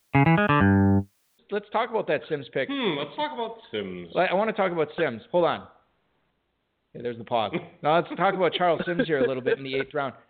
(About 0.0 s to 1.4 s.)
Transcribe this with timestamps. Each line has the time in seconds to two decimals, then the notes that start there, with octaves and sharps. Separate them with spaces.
0.15 C#3
0.26 E3
0.38 G#3
0.49 D3
0.61 G2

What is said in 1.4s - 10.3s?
Let's talk about that Sims pick. Hmm. Let's talk about Sims. I I want to talk about Sims. Hold on. Yeah, there's the pause. Now let's talk about Charles Sims here a little bit in the eighth round.